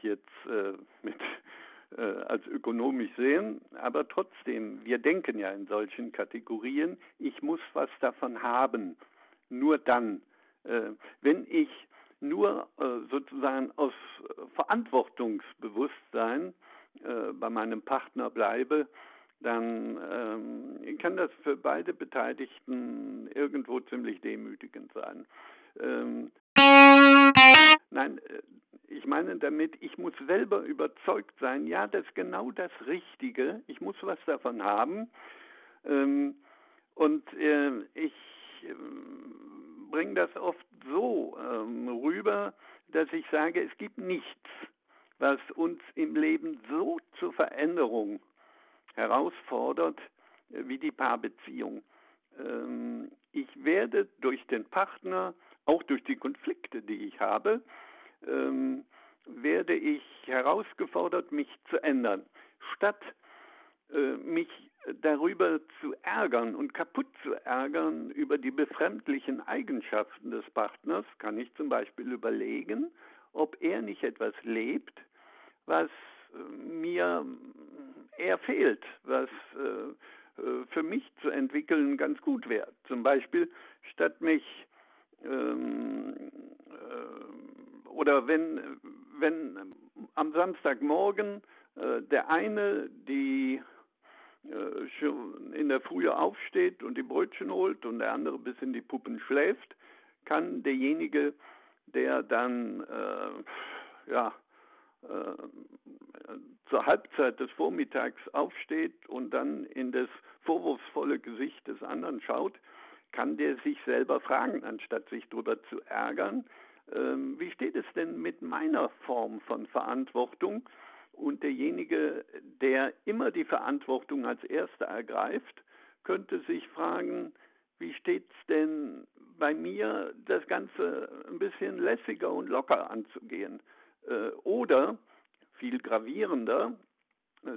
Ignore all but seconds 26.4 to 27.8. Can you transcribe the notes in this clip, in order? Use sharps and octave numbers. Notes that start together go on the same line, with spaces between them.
C#4
C4
D#4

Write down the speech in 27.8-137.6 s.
nein, äh, ich meine damit, ich muss selber überzeugt sein, ja, das ist genau das Richtige, ich muss was davon haben. Ähm, und äh, ich äh, bringe das oft so ähm, rüber, dass ich sage, es gibt nichts, was uns im Leben so zur Veränderung herausfordert, äh, wie die Paarbeziehung. Ähm, ich werde durch den Partner auch durch die Konflikte, die ich habe, ähm, werde ich herausgefordert, mich zu ändern. statt äh, mich darüber zu ärgern und kaputt zu ärgern über die befremdlichen Eigenschaften des Partners, kann ich zum Beispiel überlegen, ob er nicht etwas lebt, was äh, mir eher fehlt, was äh, äh, für mich zu entwickeln ganz gut wäre. Zum Beispiel, statt mich ähm, äh, oder wenn, wenn am Samstagmorgen äh, der eine die äh, schon in der Frühe aufsteht und die Brötchen holt und der andere bis in die Puppen schläft, kann derjenige, der dann äh, ja äh, zur Halbzeit des Vormittags aufsteht und dann in das vorwurfsvolle Gesicht des anderen schaut, kann der sich selber fragen, anstatt sich darüber zu ärgern, ähm, wie steht es denn mit meiner Form von Verantwortung? Und derjenige, der immer die Verantwortung als Erster ergreift, könnte sich fragen, wie steht's denn bei mir, das Ganze ein bisschen lässiger und locker anzugehen? Äh, oder, viel gravierender, äh,